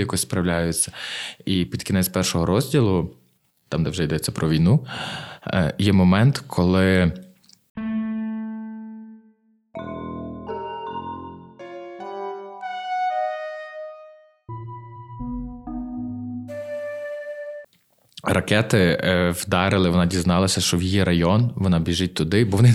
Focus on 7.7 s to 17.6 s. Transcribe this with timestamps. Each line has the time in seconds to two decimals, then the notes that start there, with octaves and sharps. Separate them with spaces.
7.77 A3
9.75 E1 E5 C6
10.47 G4 A4 G#5 A#5
10.87 F1 C6
11.59 F4 C#5
12.00 G3 F#5
12.63 F#5
13.10 D#5
14.49 A#2 B5
15.19 F#1 B3
15.67 B3 D#4
15.97 G#2
16.48 D5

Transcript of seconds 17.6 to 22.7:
Ракети е, вдарили, вона дізналася, що в її район вона біжить туди, бо в неї